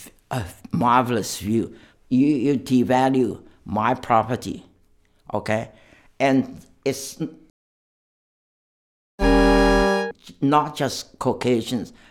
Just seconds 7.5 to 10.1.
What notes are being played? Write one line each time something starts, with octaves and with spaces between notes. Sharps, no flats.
E1 G3 C#4 A#4 G#5